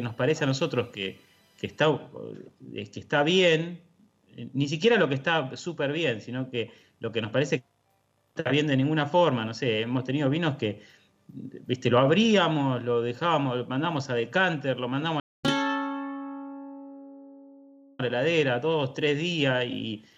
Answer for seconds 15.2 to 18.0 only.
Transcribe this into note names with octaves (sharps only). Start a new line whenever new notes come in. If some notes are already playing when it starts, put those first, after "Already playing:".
C#4 A4